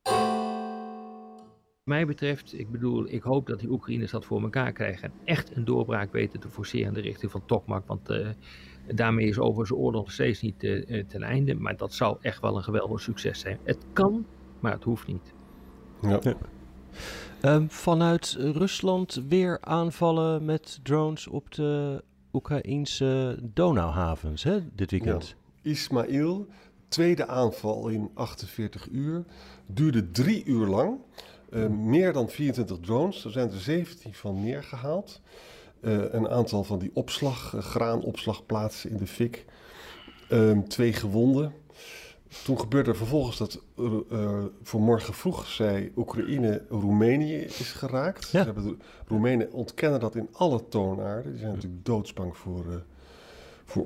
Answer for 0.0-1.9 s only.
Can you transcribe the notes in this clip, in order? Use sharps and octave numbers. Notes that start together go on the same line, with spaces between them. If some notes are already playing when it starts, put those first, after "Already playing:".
A3 F#4 G4 B4 C5 G5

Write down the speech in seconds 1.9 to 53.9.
mij betreft, ik bedoel, ik hoop dat die Oekraïners dat voor elkaar krijgen. En echt een doorbraak weten te forceren in de richting van Tokmak. Want uh, daarmee is overigens oorlog nog steeds niet uh, ten einde. Maar dat zou echt wel een geweldig succes zijn. Het kan, maar het hoeft niet. Ja. ja. Um, vanuit Rusland weer aanvallen met drones op de Oekraïnse Donauhavens hè, dit weekend. Ja. Ismail, tweede aanval in 48 uur, duurde drie uur lang. Uh, meer dan 24 drones, er zijn er 17 van neergehaald. Uh, een aantal van die opslag, uh, graanopslagplaatsen in de fik. Ehm, twee gewonden. Toen gebeurde er vervolgens dat voor morgen vroeg zei Oekraïne Roemenië is geraakt. Ja. Ze hebben de, Roemenen ontkennen dat in alle toonaarden. Die zijn natuurlijk doodsbang voor, voor